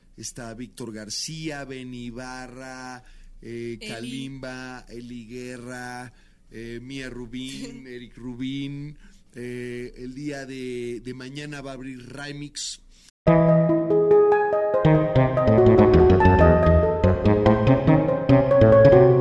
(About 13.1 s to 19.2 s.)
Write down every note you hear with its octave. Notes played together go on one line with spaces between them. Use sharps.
E3 D#5
D#5
E4
G#4
G#4
G#5
D#5
C5
D#3
D#5
C3 C5
D#5
A2
F#4
A2
G#2 F#4
E2
F#4
F#2
F#2 A5
E2 D#5
E2 D#5
A4
F#2 C5
G#2 G#4
A2 C5
C3 C#4
D#3 C#4
C5
C3 C#4
C#5
A2
C#5
C#3
C3 F#4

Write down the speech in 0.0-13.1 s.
está Víctor García, Benny Ibarra, eh, Eli. Kalimba, Eli Guerra, eh, Mía Rubín, Eric Rubín. el día de, de mañana va a abrir Remix.